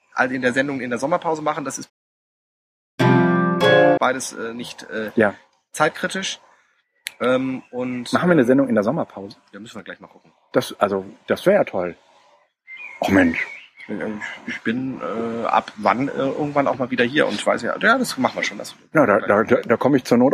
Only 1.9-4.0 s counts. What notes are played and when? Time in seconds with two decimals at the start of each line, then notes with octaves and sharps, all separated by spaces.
2.99 C3 F3 G3
3.61 D3 F3 G#4 C#5